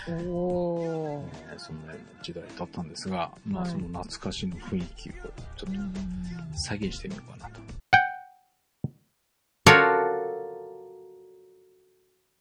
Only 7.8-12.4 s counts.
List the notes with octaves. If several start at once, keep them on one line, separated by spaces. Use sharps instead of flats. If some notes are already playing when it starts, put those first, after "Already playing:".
F#5 G5
F4 F#4 A4 A#4 C#5 D5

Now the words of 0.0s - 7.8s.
おー。えーそんな時代だったんですが、まあはいその懐かしの雰囲気をちょっと再現してみようかなと。